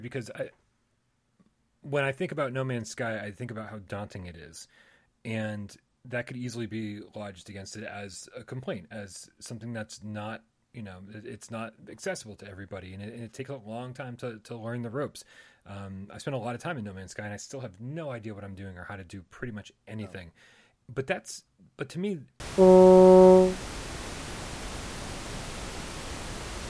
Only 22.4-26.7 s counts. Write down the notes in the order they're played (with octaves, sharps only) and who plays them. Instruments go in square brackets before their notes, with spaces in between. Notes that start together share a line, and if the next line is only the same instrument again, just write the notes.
[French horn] F#3